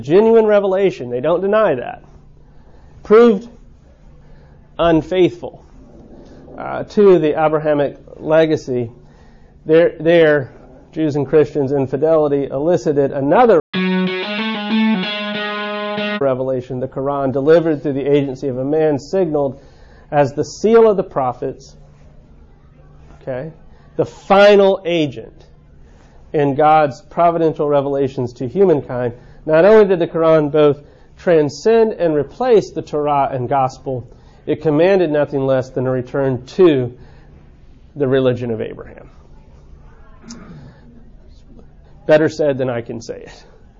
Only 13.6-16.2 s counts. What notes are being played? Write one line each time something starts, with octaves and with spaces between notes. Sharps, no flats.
F#3
F#3
G#3
A3
G#3
A3
F#3
G#3
G#3
G#3